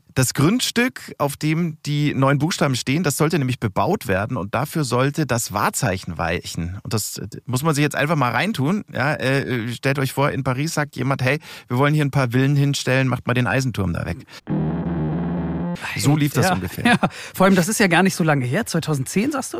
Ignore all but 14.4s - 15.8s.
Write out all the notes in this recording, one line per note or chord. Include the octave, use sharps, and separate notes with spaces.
D#3 G3
D#2
F3
D#2 F3
D#3
D#2 F3
D#2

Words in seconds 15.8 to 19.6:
So lief das ja, ungefähr. Ja. Vor allem, das ist ja gar nicht so lange her, 2010 sagst du?